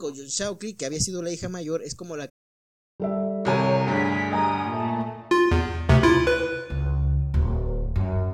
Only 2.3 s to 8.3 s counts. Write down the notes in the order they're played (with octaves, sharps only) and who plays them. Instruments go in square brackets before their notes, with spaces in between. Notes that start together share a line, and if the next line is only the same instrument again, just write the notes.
[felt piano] G3 A4 E5
[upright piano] C2 C3 G#5 [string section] C#5
[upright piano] D2 G2 [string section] G#4 B6
[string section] G3 D#6 [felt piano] D#5 G#5 A#5
[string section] A#2 A3
[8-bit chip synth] F4
E2
D2 C3
E4 F4
B4
[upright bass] C#2
D1
F#2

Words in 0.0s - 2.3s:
Shaokli, que había sido la hija mayor, es como la